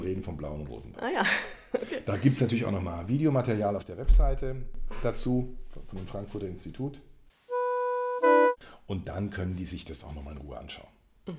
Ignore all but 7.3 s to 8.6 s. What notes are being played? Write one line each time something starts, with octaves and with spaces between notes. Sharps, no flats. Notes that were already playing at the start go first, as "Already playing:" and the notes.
B4
D4 E4 B4 E5